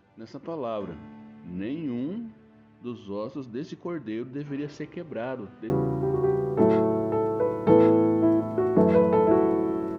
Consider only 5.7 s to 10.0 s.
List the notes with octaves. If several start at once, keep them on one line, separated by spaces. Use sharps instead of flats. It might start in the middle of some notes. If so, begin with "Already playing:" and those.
Already playing: E2 C#3 G3 F#4
G4
F#4
G4
A2 F#3 A3 A4
A4
B4
A2 E3 B3 A4
E4
E4
F#4
F#2 E3 A3 A4
B4
A4
E4
F#4